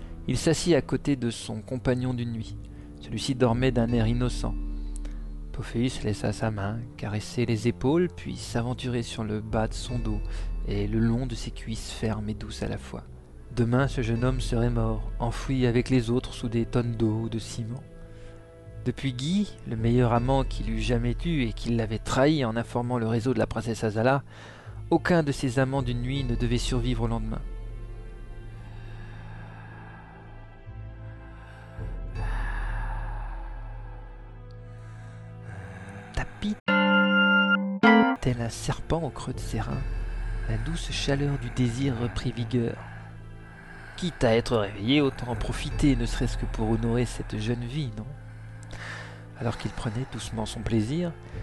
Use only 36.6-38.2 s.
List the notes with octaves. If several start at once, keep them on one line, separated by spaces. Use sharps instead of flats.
G3 D4 C5 F6
A3 A#3 C4 D5 G5 B5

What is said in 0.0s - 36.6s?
il s'assit à côté de son compagnon d'une nuit. Celui-ci dormait d'un air innocent. Pophéus laissa sa main caresser les épaules, puis s'aventurer sur le bas de son dos et le long de ses cuisses fermes et douces à la fois. Demain, ce jeune homme serait mort, enfoui avec les autres sous des tonnes d'eau ou de ciment. Depuis Guy, le meilleur amant qu'il eût jamais eu et qui l'avait trahi en informant le réseau de la princesse Azala, aucun de ces amants d'une nuit ne devait survivre au lendemain. Tapis